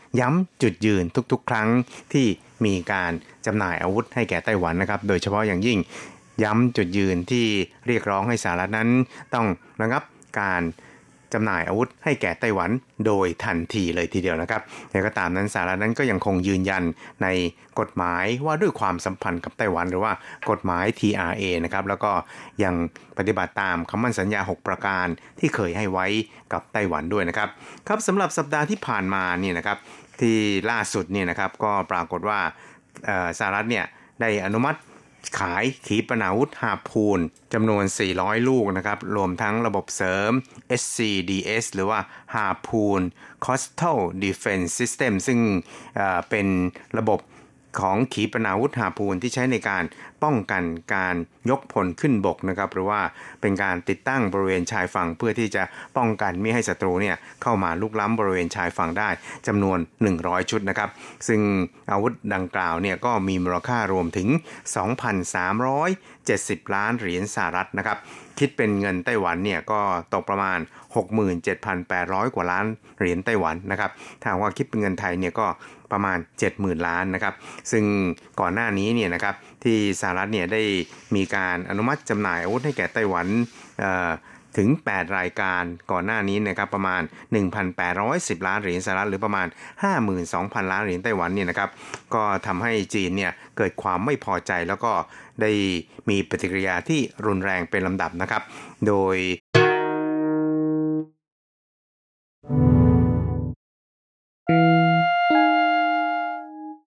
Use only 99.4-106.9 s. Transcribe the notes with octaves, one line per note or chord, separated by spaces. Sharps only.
D#3 F#4
A1 E2 B2 D3 B3
E3 F5
D#4 G#5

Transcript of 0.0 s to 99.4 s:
ย้ำจุดยืนทุกๆ ครั้งที่มีการจำหน่ายอาวุธให้แก่ไต้หวันนะครับ โดยเฉพาะอย่างยิ่งย้ำจุดยืนที่เรียกร้องให้สหรัฐนั้นต้องระงับการจำหน่ายอาวุธให้แก่ไต้หวันโดยทันทีเลยทีเดียวนะครับแต่ก็ตามนั้นสหรัฐนั้นก็ยังคงยืนยันในกฎหมายว่าด้วยความสัมพันธ์กับไต้หวันหรือว่า กฎหมาย TRA นะครับแล้วก็ ยัง ปฏิบัติตามคำมั่นสัญญา 6 ประการ ที่เคยให้ไว้กับไต้หวันด้วยนะครับครับสำหรับสัปดาห์ที่ผ่านมานี่นะครับที่ล่าสุดเนี่ยนะครับก็ปรากฏว่าสหรัฐเนี่ยได้อนุมัติขายขีปนาวุธหาพูน จำนวน 400 ลูกนะครับ รวมทั้งระบบเสริม SCDS หรือว่า หาพูน Coastal Defense System ซึ่ง เป็นระบบของขีปนาวุธหาพูนที่ใช้ในการป้องกันการยกพลขึ้นบกนะครับหรือว่าเป็นการติดตั้งบริเวณชายฝั่งเพื่อที่จะป้องกันไม่ให้ศัตรูเนี่ยเข้ามาลุกล้ำบริเวณชายฝั่งได้จำนวน 100 ชุดนะครับ ซึ่งอาวุธดังกล่าวเนี่ยก็มีมูลค่ารวมถึง 70 ล้านเหรียญสหรัฐนะครับ คิดเป็นเงินไต้หวันเนี่ยก็ตกประมาณ 67,800 กว่าล้าน เหรียญไต้หวันนะครับ ถ้าว่าคิดเป็นเงินไทยเนี่ยก็ประมาณ 70,000 ล้านนะครับ ซึ่งก่อนหน้านี้เนี่ยนะครับที่สหรัฐเนี่ยได้มีการอนุมัติจำหน่ายอาวุธให้แก่ไต้หวัน ถึง 8 รายการก่อนหน้านี้นะครับประมาณ 1,810 ล้านเหรียญสหรัฐหรือประมาณ 52,000 ล้านเหรียญไต้หวันเนี่ยนะครับ ก็ทำให้จีนเนี่ยเกิดความไม่พอใจแล้วก็ได้มีปฏิกิริยาที่รุนแรงเป็นลำดับนะครับโดย